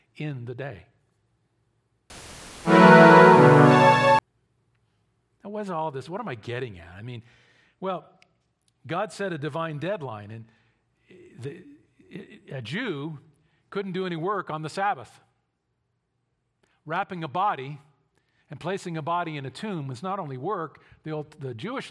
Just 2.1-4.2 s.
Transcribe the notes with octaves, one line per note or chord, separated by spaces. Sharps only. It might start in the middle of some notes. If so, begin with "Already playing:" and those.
E3 F#3 A3 A#4 B4
B2 D3
C#5 A5